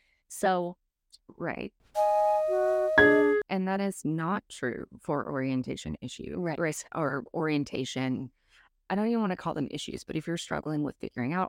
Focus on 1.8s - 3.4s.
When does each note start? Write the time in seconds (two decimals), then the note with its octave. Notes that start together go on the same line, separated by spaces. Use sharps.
1.96 D#5 G#5
2.48 F#4
2.98 D4 G#4 G#6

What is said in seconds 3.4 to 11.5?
And that is not true for orientation issue right. or orientation. I don't even want to call them issues, but if you're struggling with figuring out